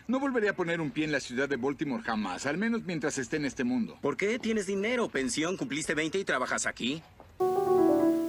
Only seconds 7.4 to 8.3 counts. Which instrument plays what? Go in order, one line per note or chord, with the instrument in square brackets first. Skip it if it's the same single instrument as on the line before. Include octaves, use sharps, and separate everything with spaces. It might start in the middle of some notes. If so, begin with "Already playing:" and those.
Already playing: [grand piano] F#4
G4
F#4
E4
D4
E4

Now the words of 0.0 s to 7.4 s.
No volveré a poner un pie en la ciudad de Baltimore jamás, al menos mientras esté en este mundo. ¿Por qué? ¿Tienes dinero, pensión, cumpliste 20 y trabajas aquí?